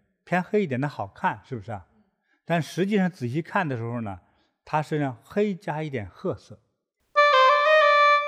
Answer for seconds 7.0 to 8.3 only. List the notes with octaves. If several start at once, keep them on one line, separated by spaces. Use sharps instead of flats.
D5
C5
D5
D#5
D5